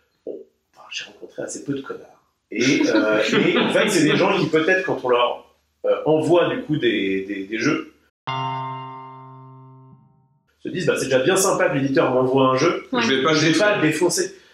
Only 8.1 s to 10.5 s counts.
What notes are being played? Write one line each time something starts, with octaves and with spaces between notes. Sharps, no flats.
C3 F5